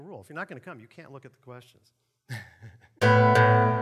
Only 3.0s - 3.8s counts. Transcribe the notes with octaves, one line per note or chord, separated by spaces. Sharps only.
A2 B3
A2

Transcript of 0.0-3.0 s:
rule. If you're not going to come, you can't look at the questions.